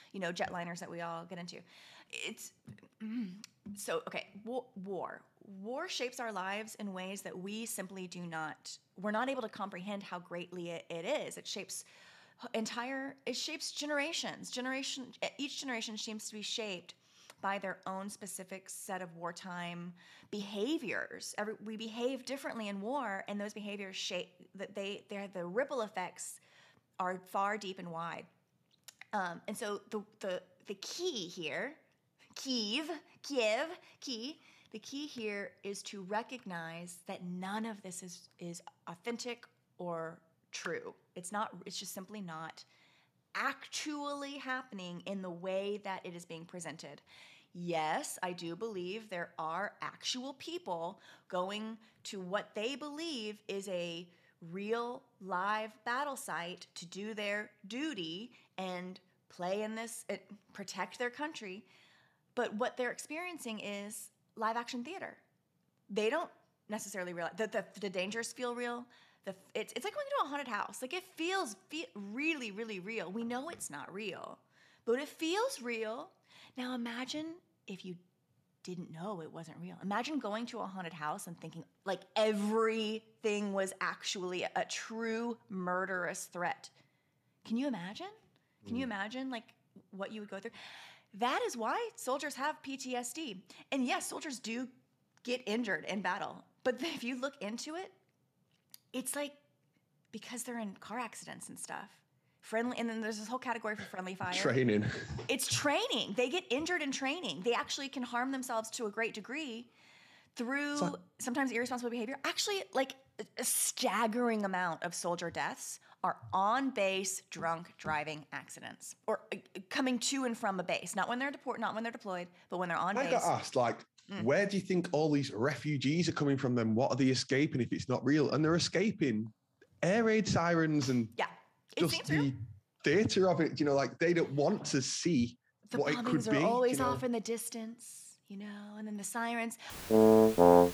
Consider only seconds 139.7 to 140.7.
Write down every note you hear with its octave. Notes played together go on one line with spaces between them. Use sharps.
A2
F2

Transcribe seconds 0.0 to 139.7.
you know jetliners that we all get into. It's mm, so okay war, war. War shapes our lives in ways that we simply do not we're not able to comprehend how greatly it, it is. It shapes entire it shapes generations generation each generation seems to be shaped by their own specific set of wartime behaviors Every, we behave differently in war and those behaviors shape that they they're the ripple effects are far deep and wide um, and so the the the key here Kiev, Kiev, key. The key here is to recognize that none of this is is authentic or true. It's not. It's just simply not actually happening in the way that it is being presented. Yes, I do believe there are actual people going to what they believe is a real live battle site to do their duty and play in this, uh, protect their country. But what they're experiencing is live action theater. They don't necessarily realize that the, the dangers feel real. The, it's, it's like going to a haunted house. Like it feels fe- really, really real. We know it's not real, but it feels real. Now imagine if you didn't know it wasn't real. Imagine going to a haunted house and thinking like everything was actually a true murderous threat. Can you imagine? Can you mm. imagine like what you would go through? That is why soldiers have PTSD. And yes, soldiers do get injured in battle. But if you look into it, it's like because they're in car accidents and stuff. Friendly, and then there's this whole category for friendly fire. Training. It's training. They get injured in training. They actually can harm themselves to a great degree through like- sometimes irresponsible behavior. Actually, like a- staggering amount of soldier deaths are on base drunk driving accidents or uh, coming to and from a base. Not when they're deport, not when they're deployed, but when they're on I base. got asked, like, Mm. where do you think all these refugees are coming from? Then what are they escaping if it's not real? And they're escaping air raid sirens and yeah, just real. the theatre of it. You know, like they don't want to see the what it could bombings are be. always you know? off in the distance, you know, and then the sirens.